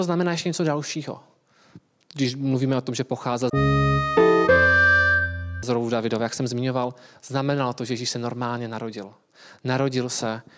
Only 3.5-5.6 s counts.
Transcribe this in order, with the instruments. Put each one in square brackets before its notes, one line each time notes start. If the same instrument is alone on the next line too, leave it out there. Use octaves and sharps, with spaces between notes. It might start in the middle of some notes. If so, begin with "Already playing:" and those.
[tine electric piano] C#2 C#3 [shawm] D#5
[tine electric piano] F3 E4 G4 [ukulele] A4
[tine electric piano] F2 [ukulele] C5 [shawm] D5 [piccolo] G6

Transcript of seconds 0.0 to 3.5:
znamená ještě něco dalšího. Když mluvíme o tom, že pocházel